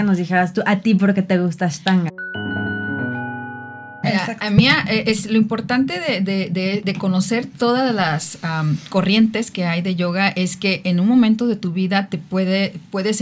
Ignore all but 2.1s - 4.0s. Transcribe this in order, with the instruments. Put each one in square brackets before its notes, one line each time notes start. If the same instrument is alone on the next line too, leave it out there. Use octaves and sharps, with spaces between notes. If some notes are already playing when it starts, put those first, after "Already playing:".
Already playing: [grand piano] F#3
[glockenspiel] F#6
[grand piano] G#2 [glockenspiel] F#7
[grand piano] F#2
[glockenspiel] F#6
[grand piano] G#2
[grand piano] G#2 [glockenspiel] F#6
[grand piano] C#3 [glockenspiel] F#6
[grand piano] B2 [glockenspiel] F#6
[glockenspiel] G#5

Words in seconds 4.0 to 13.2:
Mira, Exacto. a mí eh, es lo importante de, de- de- de conocer todas las am, corrientes que hay de yoga es que en un momento de tu vida te puede puedes